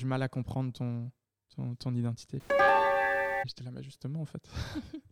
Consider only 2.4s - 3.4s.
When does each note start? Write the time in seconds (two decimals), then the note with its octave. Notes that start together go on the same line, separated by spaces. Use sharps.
2.50 C#5
2.59 G4
2.68 A5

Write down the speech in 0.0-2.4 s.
du mal à comprendre ton, ton, ton identité.